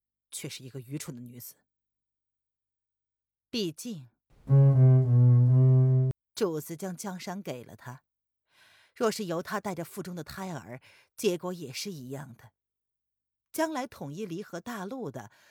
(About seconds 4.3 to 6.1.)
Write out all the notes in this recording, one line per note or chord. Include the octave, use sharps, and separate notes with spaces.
C#3
C3
B2
C3